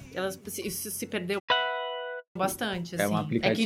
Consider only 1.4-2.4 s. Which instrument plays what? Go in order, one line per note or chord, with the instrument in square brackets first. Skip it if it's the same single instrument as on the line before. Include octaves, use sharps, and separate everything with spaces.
[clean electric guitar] B4 E5 F#5